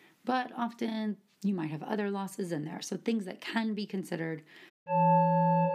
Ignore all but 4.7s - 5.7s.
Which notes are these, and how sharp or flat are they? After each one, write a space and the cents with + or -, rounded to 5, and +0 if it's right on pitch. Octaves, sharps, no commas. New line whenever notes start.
E3 +35 C#5 +0 A5 +0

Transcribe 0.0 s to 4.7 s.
but often you might have other losses in there. So, things that can be considered